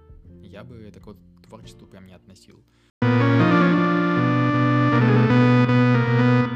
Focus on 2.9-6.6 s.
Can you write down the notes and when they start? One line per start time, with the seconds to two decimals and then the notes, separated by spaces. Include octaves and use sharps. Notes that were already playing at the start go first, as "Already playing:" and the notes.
3.02 A#2 B3
3.21 C#4
3.39 F3 D#4
3.51 D4
3.61 C#4
3.72 D4
3.78 F3
4.16 B2
4.54 B2
4.92 B2 A#3
5.01 A3
5.08 G#3
5.16 A3
5.30 B2 B3
5.68 B2 B3
5.94 A#3
6.07 B2
6.19 B3